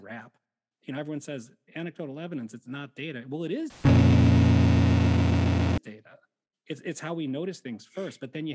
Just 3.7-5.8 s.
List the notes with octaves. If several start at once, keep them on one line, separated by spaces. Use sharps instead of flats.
F2 A#2 C#3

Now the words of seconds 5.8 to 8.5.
data it's it's how we notice things first, but then you